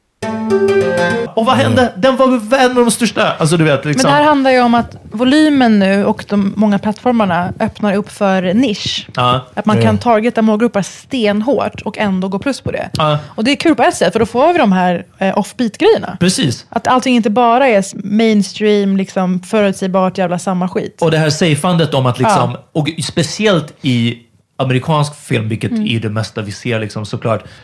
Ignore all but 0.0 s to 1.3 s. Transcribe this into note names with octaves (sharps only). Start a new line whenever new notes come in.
A3
G4
G4
F3
F3
A#3